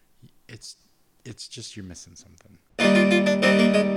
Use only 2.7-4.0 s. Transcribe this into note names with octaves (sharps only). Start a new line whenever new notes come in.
D#2 D#3 G3 F4
F4
F4
D4
D#2 D#3 G3 C4
A#3
G#3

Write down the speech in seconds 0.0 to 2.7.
it's it's just you're missing something.